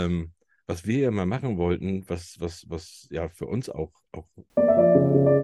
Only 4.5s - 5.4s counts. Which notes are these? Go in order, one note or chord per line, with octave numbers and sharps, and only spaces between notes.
A#3 D5
E5
F3 D5
C#3
C#3
D5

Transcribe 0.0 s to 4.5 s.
ähm, was wir ja mal machen wollten, was, was, was ja für uns auch, auch